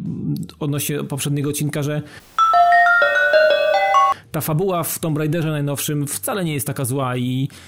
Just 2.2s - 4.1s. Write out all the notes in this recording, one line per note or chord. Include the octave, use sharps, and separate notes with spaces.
E6
F5
A#6
F6
D5
F#6
D#5
D5
G5
C#6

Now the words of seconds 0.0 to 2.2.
odnośnie poprzedniego odcinka, że